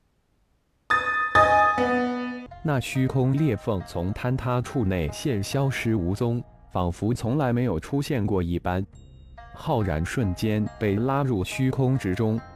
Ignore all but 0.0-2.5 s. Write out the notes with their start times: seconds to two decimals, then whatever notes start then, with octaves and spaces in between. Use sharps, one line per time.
0.90 D#6 A6
1.35 D#5 G#5 D#6 A6
1.78 B3